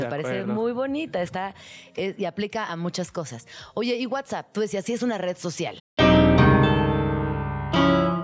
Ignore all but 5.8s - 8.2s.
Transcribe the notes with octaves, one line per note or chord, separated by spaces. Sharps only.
E1 F#3 C4 D4 D#4 G4 G7
C#2 G2 C3 D#3
A4
F3 C#4 E4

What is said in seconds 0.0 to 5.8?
Me De parece acuerdo. muy bonita. Está es- y aplica a muchas cosas. Oye, y WhatsApp, tú decías, sí es una red social.